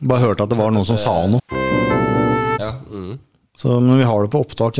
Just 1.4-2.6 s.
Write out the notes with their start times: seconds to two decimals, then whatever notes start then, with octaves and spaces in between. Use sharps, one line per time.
1.51 C2 C5
1.71 A#2 F#3 B3 D4
1.90 C2 A4
2.10 A#2 F#3 B3 D4
2.29 C3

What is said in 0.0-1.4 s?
Bare hørte at det var noen som sa noe.